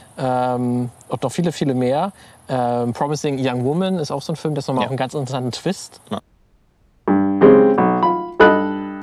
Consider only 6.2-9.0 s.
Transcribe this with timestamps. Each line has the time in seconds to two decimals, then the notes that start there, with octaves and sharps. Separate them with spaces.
7.08 G2
7.41 C#3 G#3 C4 G4
7.78 B1
8.02 F4 B5
8.40 G2 A4 D#5 B5 F#6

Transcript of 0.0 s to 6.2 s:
ähm, und noch viele, viele mehr. Ähm, Promising Young Woman ist auch so ein Film, das nochmal Ja. auch einen ganz interessanten Twist Ja.